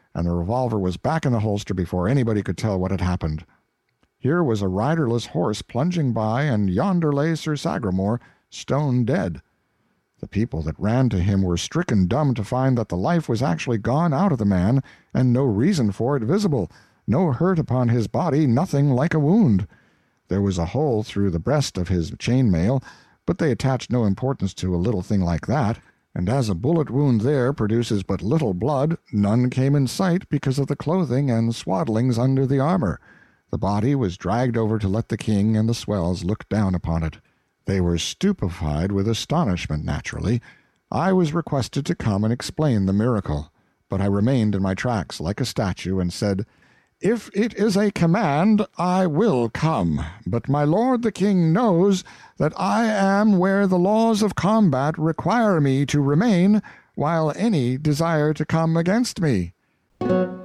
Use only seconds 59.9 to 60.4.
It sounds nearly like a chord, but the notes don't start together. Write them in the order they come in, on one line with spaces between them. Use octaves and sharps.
F#4 B3 F#3